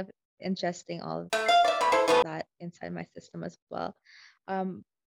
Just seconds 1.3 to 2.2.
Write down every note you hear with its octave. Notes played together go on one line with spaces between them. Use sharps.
A3
F5
D5 E5
B2 A3 B5
E4 A4 C5
E3 A3 B3